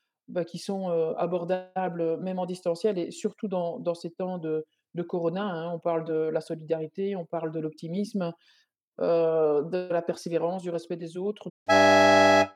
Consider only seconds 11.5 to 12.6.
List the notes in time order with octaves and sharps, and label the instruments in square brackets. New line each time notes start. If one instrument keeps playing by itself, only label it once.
[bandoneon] G2 E5 G#5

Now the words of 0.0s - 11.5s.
bah, qui sont euh, abordables, même en distanciel, et surtout dans, ces temps de, de corona. hein. on parle de la solidarité, on parle de l'optimisme. Euh, de la persévérance, du respect des autres.